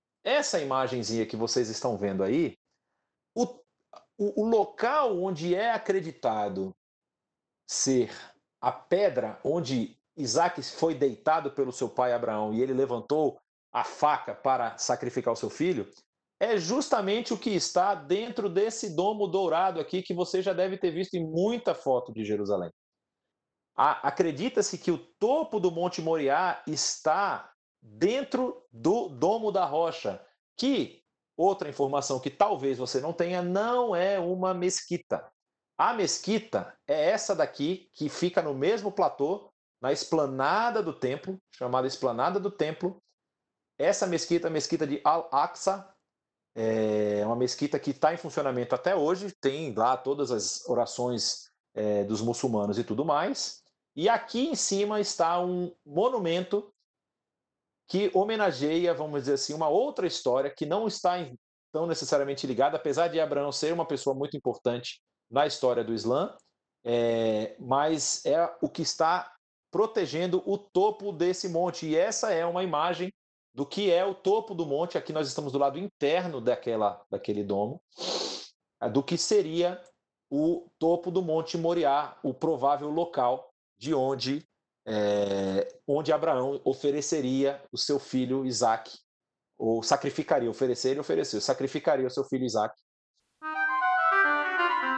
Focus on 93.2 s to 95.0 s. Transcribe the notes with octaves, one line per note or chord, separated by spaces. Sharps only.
D#4
G5
C6
F#5
E5
G4
D4
F#4
F4
B5
C4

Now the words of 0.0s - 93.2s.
essa imagenzinha que vocês estão vendo aí, o, o, o local onde é acreditado ser a pedra onde Isaac foi deitado pelo seu pai Abraão e ele levantou a faca para sacrificar o seu filho, é justamente o que está dentro desse domo dourado aqui que você já deve ter visto em muita foto de Jerusalém. Acredita-se que o topo do Monte Moriá está dentro do domo da rocha, que outra informação que talvez você não tenha, não é uma mesquita. A mesquita é essa daqui que fica no mesmo platô, na esplanada do templo, chamada esplanada do templo, essa mesquita, a mesquita de Al-Aqsa, é uma mesquita que está em funcionamento até hoje, tem lá todas as orações é, dos muçulmanos e tudo mais. E aqui em cima está um monumento que homenageia, vamos dizer assim, uma outra história que não está tão necessariamente ligada, apesar de Abraão ser uma pessoa muito importante na história do Islã, é, mas é o que está protegendo o topo desse monte. E essa é uma imagem do que é o topo do monte. Aqui nós estamos do lado interno daquela, daquele domo, do que seria o topo do Monte Moriá, o provável local de onde, é, onde Abraão ofereceria o seu filho Isaac, ou sacrificaria, oferecer e ofereceu, sacrificaria o seu filho Isaac